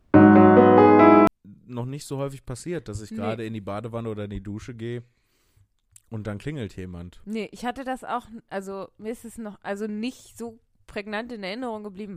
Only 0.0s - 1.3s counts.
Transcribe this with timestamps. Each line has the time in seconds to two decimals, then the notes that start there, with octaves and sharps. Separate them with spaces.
0.14 G#2 F#3
0.36 F#3
0.57 B3
0.78 G#4
0.99 E4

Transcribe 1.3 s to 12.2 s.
noch nicht so häufig passiert, dass ich Nee. gerade in die Badewanne oder in die Dusche gehe und dann klingelt jemand. Nee, ich hatte das auch, also mir ist es noch, also nicht so prägnant in Erinnerung geblieben.